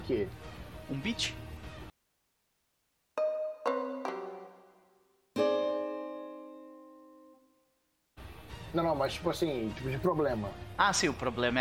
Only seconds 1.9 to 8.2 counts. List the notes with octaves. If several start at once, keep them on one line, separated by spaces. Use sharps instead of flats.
D#5
C4 B4 C#5
F#3 G3 G4
C4 D#4 G#4 D5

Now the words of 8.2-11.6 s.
Não, não, mas tipo assim, tipo de problema. Ah, sim, o problema